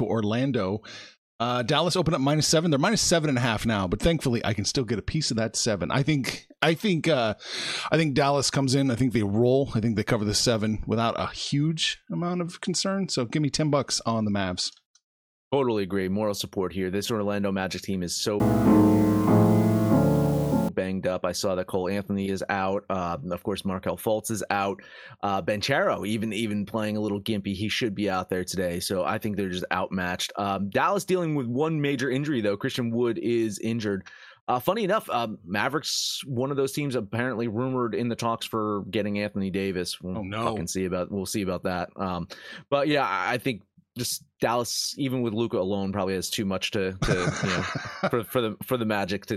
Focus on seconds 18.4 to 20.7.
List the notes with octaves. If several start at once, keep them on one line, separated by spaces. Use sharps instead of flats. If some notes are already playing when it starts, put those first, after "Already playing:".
Already playing: B1 A2 G#3 B3
G#2 F#3 A3
A2 F3 G#3
D2 D3 F3 A3 C#4
F3 A3 C#4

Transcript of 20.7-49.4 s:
banged up. I saw that Cole Anthony is out. Uh, of course, Markelle Fultz is out. Uh, Banchero, even even playing a little gimpy, he should be out there today. So I think they're just outmatched. Um, Dallas dealing with one major injury though. Christian Wood is injured. Uh, funny enough, um, Mavericks, one of those teams apparently rumored in the talks for getting Anthony Davis. We'll Oh, no. fucking see about we'll see about that. Um, but yeah, I think just Dallas, even with Luka alone, probably has too much to, to you know for, for the for the Magic to